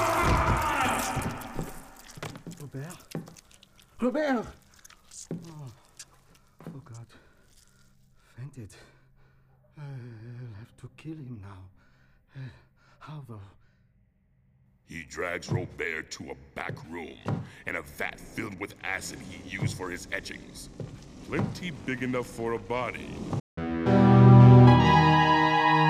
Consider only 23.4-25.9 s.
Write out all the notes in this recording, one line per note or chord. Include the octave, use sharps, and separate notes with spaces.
E2
B2 G3
E2
B2 G3
D#3 G#5 B5
A#5
G#5 B5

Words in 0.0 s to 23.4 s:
Robert? Robert! Oh, oh God. Fainted. I'll have to kill him now. Uh, how though? He drags Robert to a back room and a vat filled with acid he used for his etchings. Plenty big enough for a body,